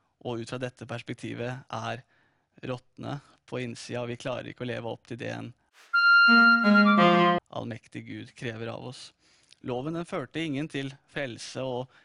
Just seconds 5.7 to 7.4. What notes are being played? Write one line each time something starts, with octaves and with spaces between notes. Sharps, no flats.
F6
A#3
G#3 F6
F6
D6
F3 D6
C6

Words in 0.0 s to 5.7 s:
og ut fra dette perspektivet er råtne på innsida, og vi klarer ikke å leve opp til det en